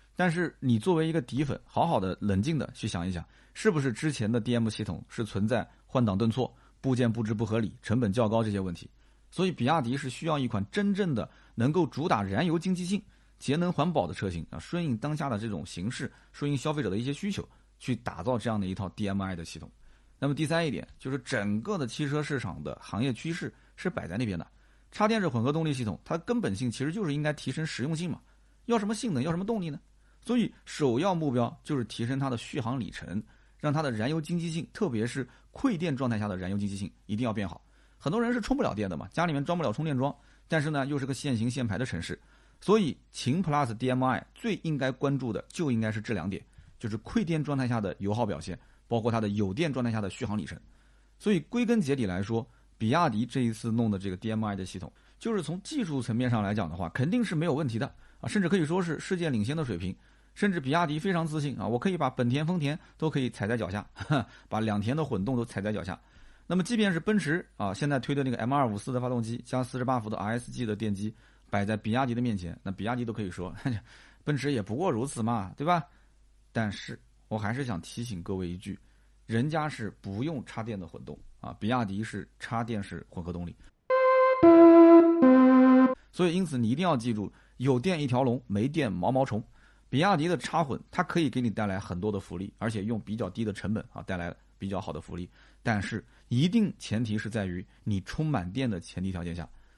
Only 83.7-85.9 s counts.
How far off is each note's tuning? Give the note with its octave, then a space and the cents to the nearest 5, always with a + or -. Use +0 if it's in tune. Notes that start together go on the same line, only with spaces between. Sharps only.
C5 -15
E4 +25
C4 -25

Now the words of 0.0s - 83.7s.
但是你作为一个底粉，好好的冷静的去想一想，是不是之前的 DM 系统是存在换挡顿挫、部件布置不合理、成本较高这些问题？所以比亚迪是需要一款真正的能够主打燃油经济性，节能环保的车型啊，顺应当下的这种形势，顺应消费者的一些需求，去打造这样的一套 DMI 的系统。那么第三一点就是整个的汽车市场的行业趋势是摆在那边的，插电式混合动力系统它根本性其实就是应该提升实用性嘛，要什么性能要什么动力呢？所以首要目标就是提升它的续航里程，让它的燃油经济性，特别是馈电状态下的燃油经济性一定要变好。很多人是充不了电的嘛，家里面装不了充电桩，但是呢又是个限行限牌的城市，所以秦 PLUS DM-i 最应该关注的就应该是这两点，就是馈电状态下的油耗表现。包括它的有电状态下的续航里程，所以归根结底来说，比亚迪这一次弄的这个 DMI 的系统，就是从技术层面上来讲的话，肯定是没有问题的 啊，甚至可以说是世界领先的水平。甚至比亚迪非常自信啊，我可以把本田、丰田都可以踩在脚下，把两田的混动都踩在脚下。那么即便是奔驰啊，现在推的那个 M254 的发动机加48伏的 RSG 的电机 摆在比亚迪的面前，那比亚迪都可以说，奔驰也不过如此嘛，对吧？但是。我还是想提醒各位一句，人家是不用插电的混动啊，比亚迪是插电式混合动力，